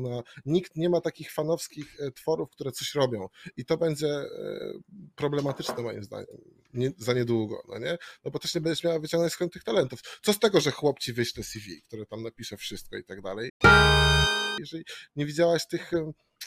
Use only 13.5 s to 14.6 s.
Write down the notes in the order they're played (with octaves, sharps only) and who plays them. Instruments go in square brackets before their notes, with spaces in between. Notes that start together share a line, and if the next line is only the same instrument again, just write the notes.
[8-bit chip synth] C#2 D3 [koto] G#3 E4 G4 [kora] A#4 [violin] D#6 G6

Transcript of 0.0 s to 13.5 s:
na. Nikt nie ma takich fanowskich e, tworów, które coś robią. I to będzie e, problematyczne moim zdaniem. Nie, za niedługo, no nie? No bo też nie będziesz miała wyciągnąć skąd tych talentów. Co z tego, że chłop ci wyśle CV, które tam napisze wszystko i tak dalej,